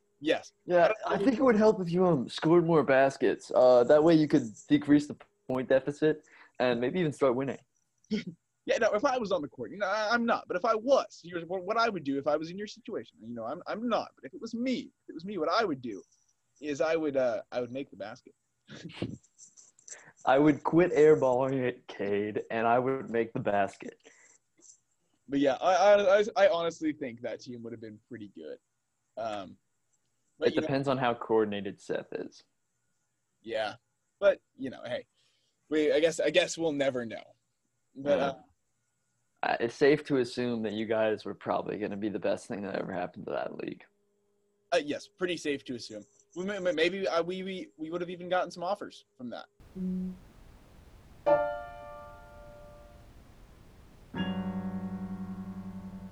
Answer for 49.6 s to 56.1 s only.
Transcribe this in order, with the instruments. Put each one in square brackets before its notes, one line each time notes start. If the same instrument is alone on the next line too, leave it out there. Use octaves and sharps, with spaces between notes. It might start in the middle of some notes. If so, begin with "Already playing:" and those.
[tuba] F#3
[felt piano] D5 F5 A5
[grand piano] G2 F#3 G#6 F7